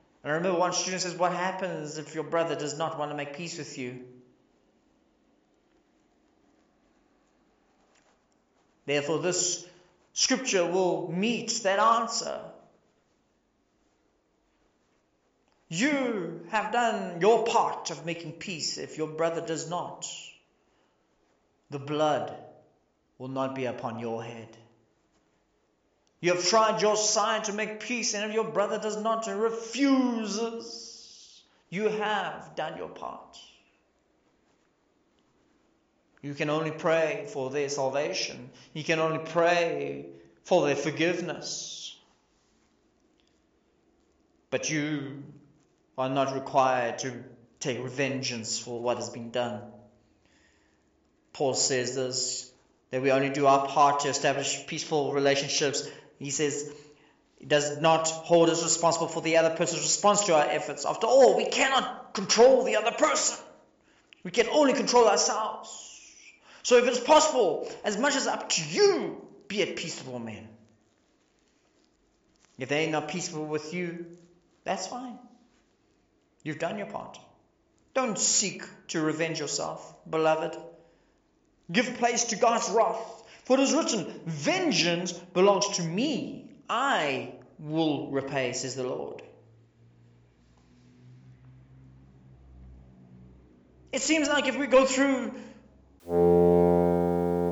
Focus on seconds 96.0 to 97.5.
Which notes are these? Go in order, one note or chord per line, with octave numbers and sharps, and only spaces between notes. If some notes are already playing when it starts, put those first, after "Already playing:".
F2